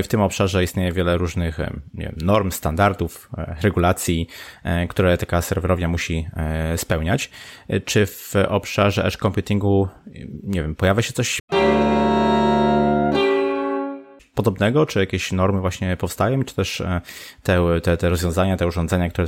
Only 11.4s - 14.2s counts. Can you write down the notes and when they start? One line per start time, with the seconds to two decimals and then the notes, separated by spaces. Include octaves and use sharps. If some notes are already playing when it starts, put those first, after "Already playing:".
11.52 D2 F#3 A3 E4 G4 F5 A#5
13.12 A3 C#4 G4